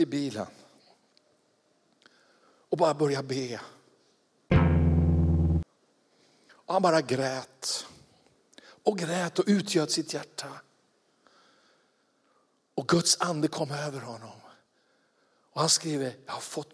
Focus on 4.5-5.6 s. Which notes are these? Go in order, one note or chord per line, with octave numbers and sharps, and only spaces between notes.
E2 D3 F3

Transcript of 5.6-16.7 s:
Och han bara grät och grät och utgöt sitt hjärta. Och Guds ande kom över honom. Och han skriver, jag har fått